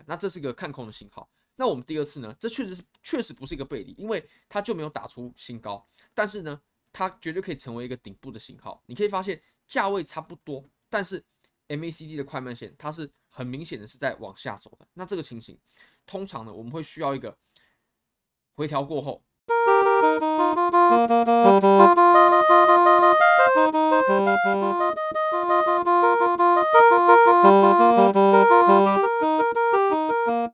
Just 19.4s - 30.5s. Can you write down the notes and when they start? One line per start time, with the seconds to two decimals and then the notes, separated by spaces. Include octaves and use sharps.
19.49 A#4
19.67 G4
19.85 A#4
20.02 D#4
20.21 D#4
20.39 F4
20.56 F4
20.73 F4
20.90 A#3
21.09 A#3
21.27 A#3
21.44 G3
21.62 G3
21.79 F4
21.97 F4
22.14 D#5
22.32 D#5
22.49 F4
22.68 F4
22.86 D#5
23.02 D#5
23.20 F5
23.39 C5
23.56 D#4
23.73 D#4
23.91 C5
24.08 G3
24.26 F5
24.44 G3
24.61 F4
24.80 D#5
24.97 D#5
25.15 D#5
25.32 F4
25.49 D#5
25.67 F4
25.86 F4
26.03 A#4
26.20 F4
26.39 F4
26.56 D#5
26.74 A#4
26.91 F4
27.08 A#4
27.26 F4
27.43 G3
27.62 F4
27.79 A#3
27.97 G3
28.14 G3
28.33 A#4
28.50 F4
28.68 G3
28.86 G4
29.03 A#4
29.21 D#4
29.39 A#4
29.55 A#4
29.73 G4
29.91 D#4
30.09 A#4
30.27 A#3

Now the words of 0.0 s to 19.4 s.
那这是一个看空的信号。那我们第二次呢，这确实是确实不是一个背离，因为它就没有打出新高，但是呢，它绝对可以成为一个顶部的信号。你可以发现价位差不多，但是。MACD 的快慢线，它是很明显的是在往下走的。那这个情形，通常呢，我们会需要一个回调过后，